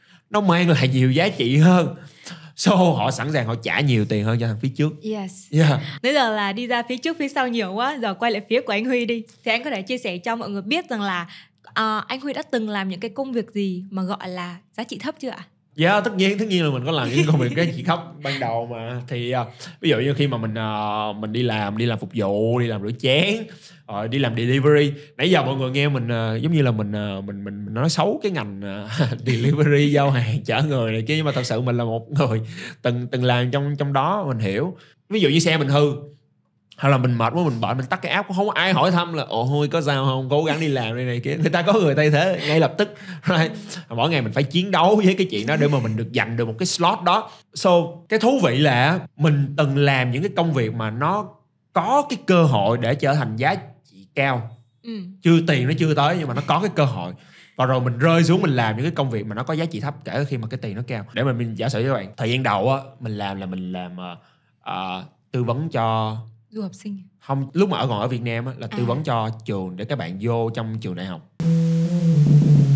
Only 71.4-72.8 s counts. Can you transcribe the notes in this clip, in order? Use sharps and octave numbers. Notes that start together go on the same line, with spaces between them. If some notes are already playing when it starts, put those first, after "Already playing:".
Already playing: E3
F3
E3
D3
D3
D3
C#3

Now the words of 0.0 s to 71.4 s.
nó mang lại nhiều giá trị hơn so họ sẵn sàng họ trả nhiều tiền hơn cho thằng phía trước yes yeah. Bây giờ là đi ra phía trước phía sau nhiều quá Giờ quay lại phía của anh Huy đi Thì anh có thể chia sẻ cho mọi người biết rằng là à, Anh Huy đã từng làm những cái công việc gì Mà gọi là giá trị thấp chưa ạ? Dạ tất nhiên tất nhiên là mình có làm những công việc cái chỉ khóc ban đầu mà. Thì uh, ví dụ như khi mà mình uh, mình đi làm đi làm phục vụ đi làm rửa chén uh, đi làm delivery. Nãy giờ mọi người nghe mình uh, giống như là mình uh, mình mình mình nói xấu cái ngành uh, delivery giao hàng chở người này kia nhưng mà thật sự mình là một người từng từng làm trong trong đó mình hiểu. Ví dụ như xe mình hư hoặc là mình mệt quá mình bệnh mình tắt cái áo cũng không có ai hỏi thăm là ồ hôi có sao không? Cố gắng đi làm đây này kia. Người ta có người thay thế ngay lập tức right? mỗi ngày mình phải chiến đấu với cái chuyện đó để mà mình được giành được một cái slot đó. So cái thú vị là mình từng làm những cái công việc mà nó có cái cơ hội để trở thành giá trị cao. Ừ. chưa tiền nó chưa tới nhưng mà nó có cái cơ hội. Và rồi mình rơi xuống mình làm những cái công việc mà nó có giá trị thấp kể khi mà cái tiền nó cao. Để mà mình giả sử với các bạn thời gian đầu á mình làm là mình làm ờ, tư vấn cho Du học sinh. Không lúc mà ở còn ở Việt Nam á, là tư À. vấn cho trường để các bạn vô trong trường đại học.